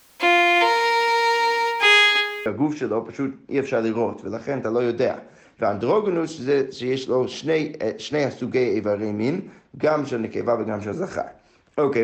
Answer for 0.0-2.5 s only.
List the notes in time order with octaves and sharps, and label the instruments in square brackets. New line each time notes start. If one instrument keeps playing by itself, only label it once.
[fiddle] F4
A#4
G#4